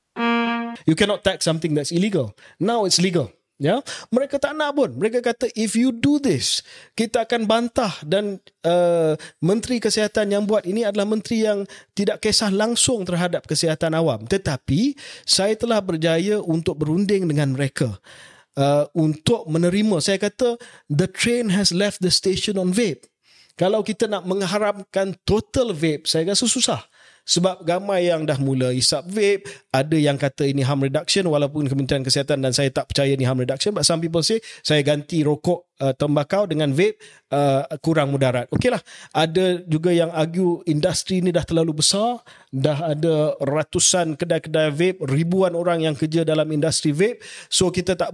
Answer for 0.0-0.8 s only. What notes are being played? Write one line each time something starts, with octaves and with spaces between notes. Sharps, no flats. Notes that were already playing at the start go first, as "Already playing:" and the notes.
A#3